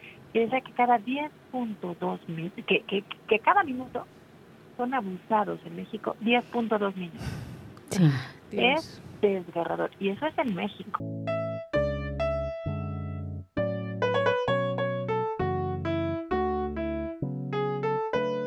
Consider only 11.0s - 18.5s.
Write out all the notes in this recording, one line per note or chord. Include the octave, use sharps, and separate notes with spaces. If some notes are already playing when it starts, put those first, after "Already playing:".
Already playing: A2 E3 A3 C#4
E5
C#2 C#3 G#3 D4 D5
E5
F#2 D3 G#3
A2 F#3 C#4 D5
B4
C#5
B4
B2 F#3 C#4 C#5
C#5
A4
F#2 C#3 E3 A3 F#4
E4
D2 D3 A3 F#4
E4
C#3 F#3 B3
G#4
A4
C#3 F#3 A3 D4 B4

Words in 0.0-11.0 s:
que decía que cada 10.2 mil, que, que, que cada minuto son abusados en México 10.2 niños. Sí. Es desgarrador. Y eso es en México.